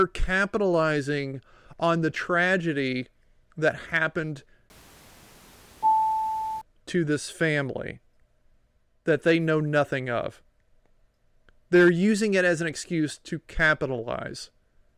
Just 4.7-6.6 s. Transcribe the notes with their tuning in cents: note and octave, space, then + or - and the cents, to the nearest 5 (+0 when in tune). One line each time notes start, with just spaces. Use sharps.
A5 -5